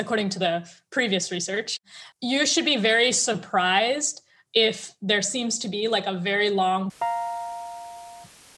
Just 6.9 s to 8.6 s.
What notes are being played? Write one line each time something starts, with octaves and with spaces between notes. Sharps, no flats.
F5 A#5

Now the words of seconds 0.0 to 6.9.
according to the previous research. You should be very surprised if there seems to be like a very long